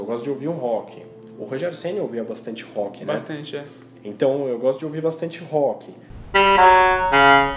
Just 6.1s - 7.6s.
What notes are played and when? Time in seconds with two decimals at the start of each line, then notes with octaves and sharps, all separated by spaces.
6.35 G3
6.57 F#3
7.12 C#3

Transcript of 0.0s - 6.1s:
eu gosto de ouvir um rock. O Rogério Senna ouvia bastante rock, né? Bastante, é. Então eu gosto de ouvir bastante rock.